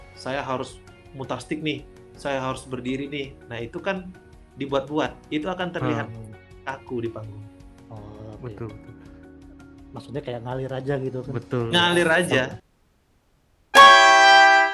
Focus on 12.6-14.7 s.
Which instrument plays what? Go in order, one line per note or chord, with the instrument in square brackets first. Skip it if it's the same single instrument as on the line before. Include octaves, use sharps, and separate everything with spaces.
[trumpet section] E4 G4 G5 [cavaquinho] C#5 C#6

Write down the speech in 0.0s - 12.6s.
saya harus mutar stick nih saya harus berdiri nih nah itu kan dibuat-buat itu akan terlihat Hmm. kaku di panggung Oh, oke. Betul betul. Maksudnya kayak ngalir aja gitu kan. Betul. ngalir aja